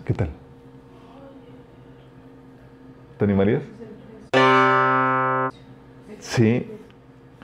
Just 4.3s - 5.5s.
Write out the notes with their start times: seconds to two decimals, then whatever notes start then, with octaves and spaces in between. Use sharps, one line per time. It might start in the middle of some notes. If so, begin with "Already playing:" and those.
4.34 C3 D5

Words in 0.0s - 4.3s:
¿Qué tal? ¿Te animarías?